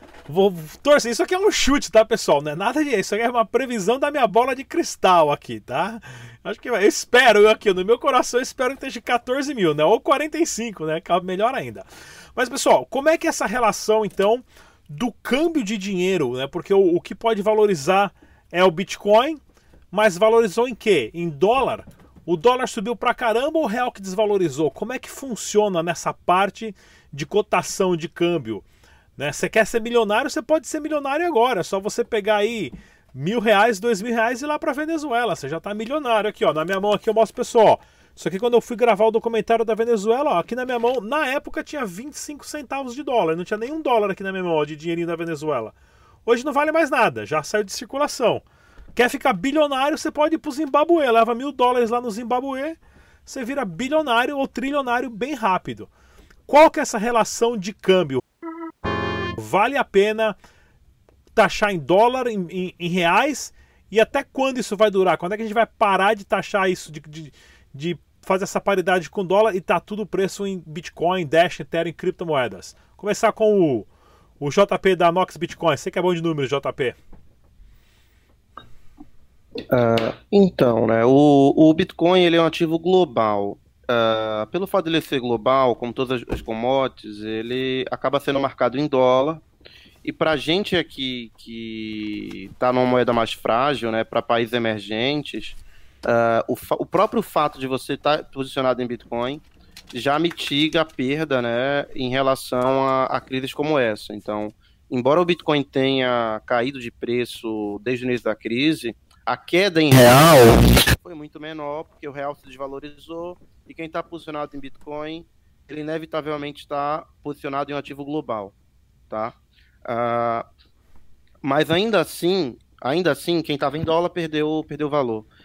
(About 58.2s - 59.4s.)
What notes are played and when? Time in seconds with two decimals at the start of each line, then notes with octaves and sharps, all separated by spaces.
58.42 E4
58.84 F2 A2 C#3 F4 G4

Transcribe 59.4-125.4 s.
Vale a pena taxar em dólar, em, em, em reais? E até quando isso vai durar? Quando é que a gente vai parar de taxar isso, de, de, de fazer essa paridade com dólar e tá tudo preço em Bitcoin, Dash, Ethereum, criptomoedas? Começar com o, o JP da Nox Bitcoin. Você que é bom de números, JP. Uh, então, né, o, o Bitcoin ele é um ativo global. Uh, pelo fato de ele ser global, como todas as, commodities, ele acaba sendo marcado em dólar. E para a gente aqui que está numa moeda mais frágil, né, para países emergentes, uh, o, o, próprio fato de você estar tá posicionado em Bitcoin já mitiga a perda né, em relação a, a crises como essa. Então, embora o Bitcoin tenha caído de preço desde o início da crise, a queda em real foi muito menor, porque o real se desvalorizou e quem está posicionado em Bitcoin, ele inevitavelmente está posicionado em um ativo global, tá? Uh, mas ainda assim, ainda assim, quem estava em dólar perdeu, perdeu valor.